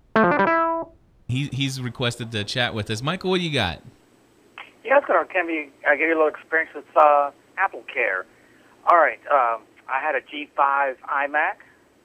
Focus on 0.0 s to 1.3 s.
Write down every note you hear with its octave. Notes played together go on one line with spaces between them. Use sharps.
A3
F3
D4
G3
E4